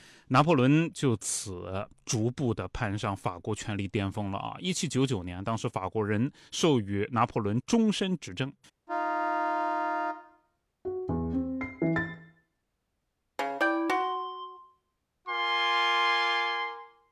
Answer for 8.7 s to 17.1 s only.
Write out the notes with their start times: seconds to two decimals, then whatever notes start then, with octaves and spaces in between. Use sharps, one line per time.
8.89 D#4 F4
10.85 F#4
11.09 E2
11.33 C4
11.61 C7
11.82 E3
11.96 A6
13.39 C#3
13.61 E4 D5 G5
13.90 F#4 C6
15.28 F4 A#4 G#5 C6 D6